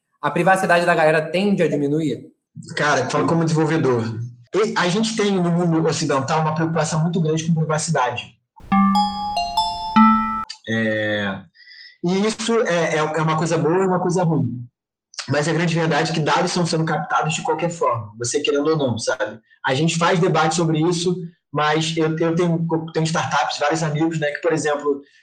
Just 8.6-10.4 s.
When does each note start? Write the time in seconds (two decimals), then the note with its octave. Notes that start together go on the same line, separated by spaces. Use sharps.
8.72 G3
8.95 G#5
9.37 F5
9.57 A5
9.96 A3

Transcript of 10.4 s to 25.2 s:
É... E isso é, é, é uma coisa boa e uma coisa ruim. Mas a grande verdade é que dados estão sendo captados de qualquer forma, você querendo ou não, sabe? A gente faz debate sobre isso, mas eu, eu tenho, tenho startups, vários amigos, né, que, por exemplo,